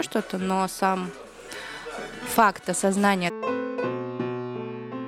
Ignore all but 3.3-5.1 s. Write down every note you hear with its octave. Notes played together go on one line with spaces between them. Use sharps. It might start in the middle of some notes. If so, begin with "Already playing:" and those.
Already playing: A3
C5
C4 B4
B4
B2 C5
B2
A3
C4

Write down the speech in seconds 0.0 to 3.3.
что-то, но сам факт осознания